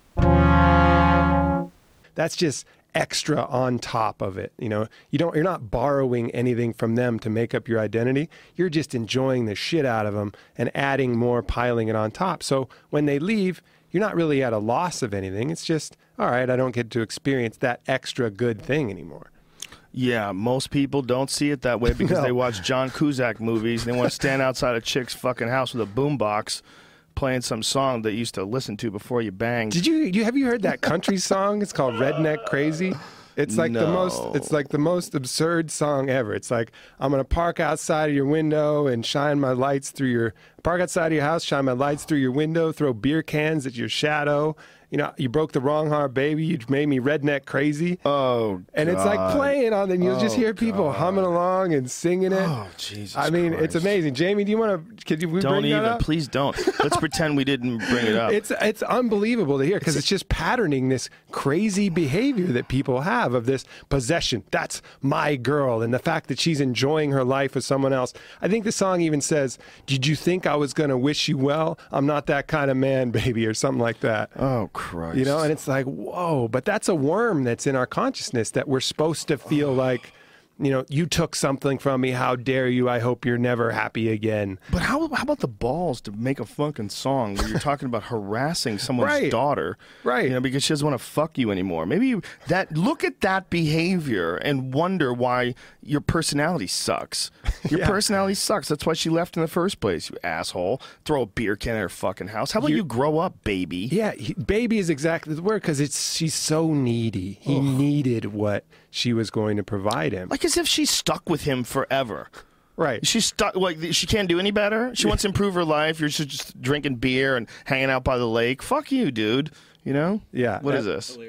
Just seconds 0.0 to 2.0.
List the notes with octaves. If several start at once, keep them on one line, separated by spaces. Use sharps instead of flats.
D#2 B2 F3 C#4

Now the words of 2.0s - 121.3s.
That's just extra on top of it. You know, you don't you're not borrowing anything from them to make up your identity. You're just enjoying the shit out of them and adding more, piling it on top. So when they leave, you're not really at a loss of anything. It's just, all right, I don't get to experience that extra good thing anymore. Yeah, most people don't see it that way because No. they watch John Cusack movies and they want to stand outside a chick's fucking house with a boombox playing some song that you used to listen to before you banged. Did you, you have you heard that country song? It's called Redneck Crazy. It's like the most it's like the most absurd song ever. It's like I'm gonna park outside of your window and shine my lights through your park outside of your house, shine my lights through your window, throw beer cans at your shadow. You know, you broke the wrong heart, baby. You made me redneck crazy. Oh, and it's like playing on, and you'll just Oh, hear people humming along and singing it. Oh, Jesus I mean, it's amazing. Jamie, do you want to? Could you Don't bring that even. up? Please don't. Let's pretend we didn't bring it up. It's it's unbelievable to hear because it's just patterning this crazy behavior that people have of this possession. That's my girl, and the fact that she's enjoying her life with someone else. I think the song even says, "Did you think I was going to wish you well? I'm not that kind of man, baby," or something like that. oh, Christ. You know, and it's like, whoa, but that's a worm that's in our consciousness that we're supposed to feel like, you know, you took something from me. How dare you? I hope you're never happy again. But how, how about the balls to make a fucking song where you're talking about harassing someone's Right. daughter, Right. You know, because she doesn't want to fuck you anymore. Maybe you, that look at that behavior and wonder why your personality sucks. Your Yeah. personality sucks. That's why she left in the first place. You asshole. Throw a beer can at her fucking house. How about you, grow up, baby? Yeah, he, baby is exactly the word because it's she's so needy. He needed what she was going to provide him. Like as if she's stuck with him forever. right. She's stuck. Like she can't do any better. She wants to improve her life. You're just, just drinking beer and hanging out by the lake. Fuck you, dude. You know? Yeah, What is that- this?